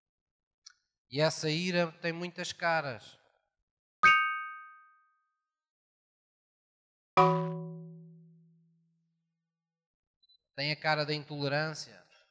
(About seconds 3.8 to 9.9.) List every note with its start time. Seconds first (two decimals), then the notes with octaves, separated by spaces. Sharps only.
4.03 D#6 G6 C#7 D#7 F7
7.17 E3 F#4 F#5 B5 C#6